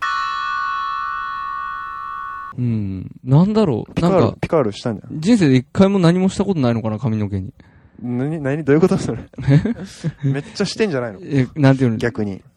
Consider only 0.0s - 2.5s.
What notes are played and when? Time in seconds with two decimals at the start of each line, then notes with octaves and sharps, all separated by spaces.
0.02 C#6 D6 E6 F#6 A6 A#6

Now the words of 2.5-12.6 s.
うん。なんだろう。なんか、、ピカールしたんじゃん。人生で一回も何もしたことないのかな、髪の毛に。なに、なに、どういうことそれ？めっちゃしてんじゃないの？え、なんていうの？逆に。